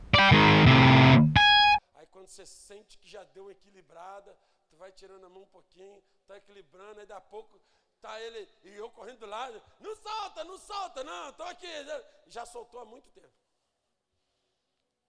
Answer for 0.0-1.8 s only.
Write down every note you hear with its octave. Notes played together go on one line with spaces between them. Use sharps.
D5 G5
D#3 G#3
A2 C3
G#5